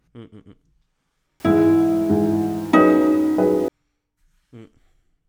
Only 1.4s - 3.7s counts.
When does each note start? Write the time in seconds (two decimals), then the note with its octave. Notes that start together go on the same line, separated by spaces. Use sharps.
1.44 G#2 E3 G#3 E4
2.10 G#2 E3 G#3
2.73 F#3 C#4 D#4 G#4 B4
3.37 F#3 C#4 G#4 B4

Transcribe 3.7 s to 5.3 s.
hum.